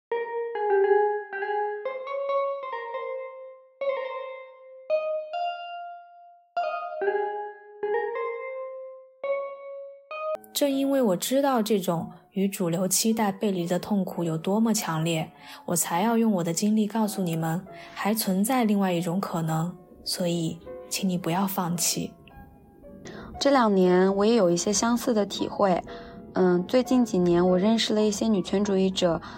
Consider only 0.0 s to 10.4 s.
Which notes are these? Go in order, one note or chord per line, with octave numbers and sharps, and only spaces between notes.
A#4
G#4
G4
G#4
G4
G#4
C5
C#5
C#5
C5
A#4
C5
C#5
C5
A#4
C5
D#5
F5
F5
D#5
G4
G#4
G#4
A#4
C5
C#5
D#5